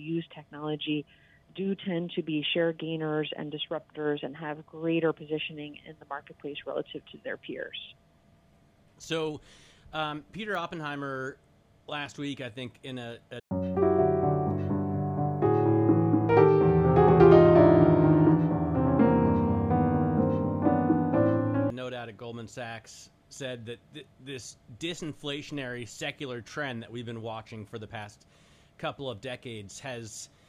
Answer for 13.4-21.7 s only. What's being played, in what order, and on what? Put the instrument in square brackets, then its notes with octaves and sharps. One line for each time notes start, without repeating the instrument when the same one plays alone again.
[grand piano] F#2
F#2 G4
E4 F#4
D3 E4 F#4
D3
G2
G2
D3
D3
A2 F#4 G#4
A2
E3
E3
A#4
D#3 G4 A4
E2
C3
F#4 G#4
E2 F#4 G#4
F4 G4
G#2 D#4 F4
G#2 D4 E4
D#3
D#3
E3
E2
C3 C4
C#4
E2 A#3 C4
G2
G2
D#3 B3
D#3
G2 A#3 C4
G2
D4
E3 B3 C#4
E3
A2 C4 D4
A2
C#4